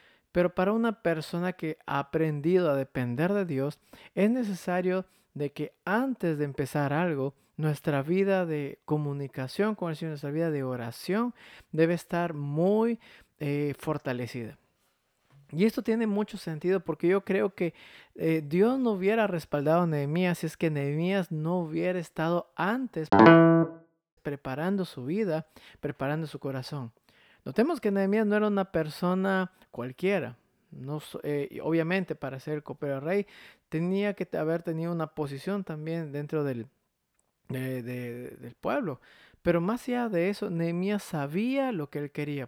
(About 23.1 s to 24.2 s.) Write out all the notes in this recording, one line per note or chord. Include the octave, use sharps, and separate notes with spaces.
G2
A2
E3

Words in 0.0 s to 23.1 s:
Pero para una persona que ha aprendido a depender de Dios, es necesario de que antes de empezar algo, nuestra vida de comunicación con el Señor, nuestra vida de oración, debe estar muy eh, fortalecida. Y esto tiene mucho sentido porque yo creo que eh, Dios no hubiera respaldado a Nehemías si es que Nehemías no hubiera estado antes